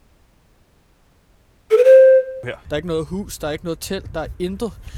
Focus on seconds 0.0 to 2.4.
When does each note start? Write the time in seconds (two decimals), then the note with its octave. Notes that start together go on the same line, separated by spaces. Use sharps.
1.71 A4
1.78 B4
1.84 C5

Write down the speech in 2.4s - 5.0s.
her. Der er ikke noget hus, der er ikke noget telt, der er intet.